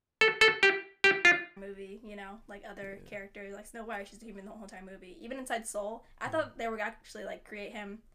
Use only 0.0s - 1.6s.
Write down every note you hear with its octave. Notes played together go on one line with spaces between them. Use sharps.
A4
A4
G4
G4
F4